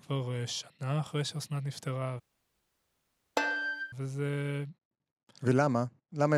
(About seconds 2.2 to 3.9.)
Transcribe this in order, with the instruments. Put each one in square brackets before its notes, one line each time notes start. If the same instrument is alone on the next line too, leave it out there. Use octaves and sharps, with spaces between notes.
[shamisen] D4 [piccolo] G6